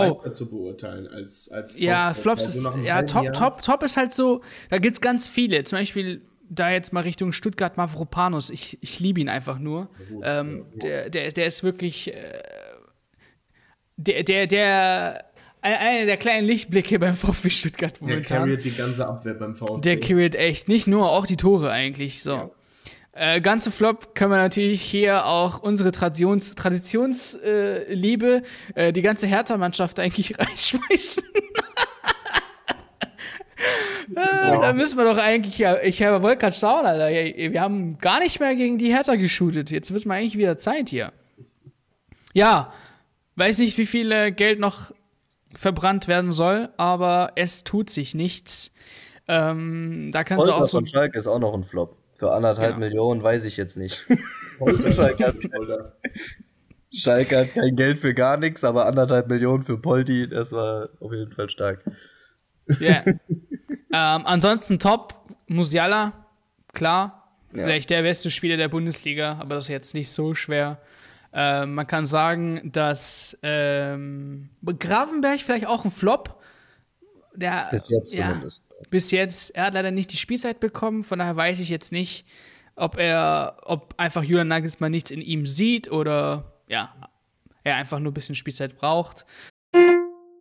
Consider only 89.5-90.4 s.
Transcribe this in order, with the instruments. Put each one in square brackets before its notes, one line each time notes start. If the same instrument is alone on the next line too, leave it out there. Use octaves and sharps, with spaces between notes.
[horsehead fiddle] F4